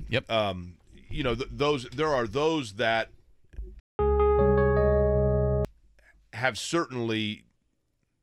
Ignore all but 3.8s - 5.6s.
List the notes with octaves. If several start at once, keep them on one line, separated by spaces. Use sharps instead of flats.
C#2 G#4
G#4
C3 G3 C#5
C#5
C#2 D#5
C3 G3